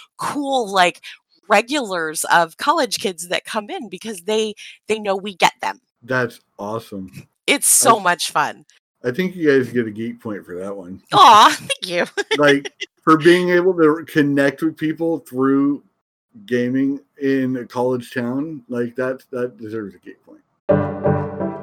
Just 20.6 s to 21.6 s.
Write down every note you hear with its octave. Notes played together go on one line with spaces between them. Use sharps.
G2 D3 G3 D4 G4
G2 D3 G3 D4 G4
G3 E4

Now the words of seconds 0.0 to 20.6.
cool like regulars of college kids that come in because they they know we get them. That's awesome. It's so I- much fun. I think you guys get a geek point for that one. Aw, thank you. like for being able to connect with people through gaming in a college town, like that that deserves a geek point.